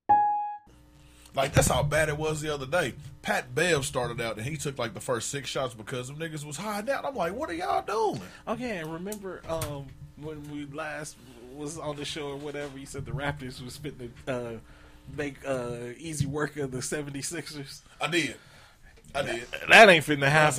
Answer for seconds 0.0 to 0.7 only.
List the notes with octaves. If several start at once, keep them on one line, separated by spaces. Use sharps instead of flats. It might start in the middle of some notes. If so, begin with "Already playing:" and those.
G#5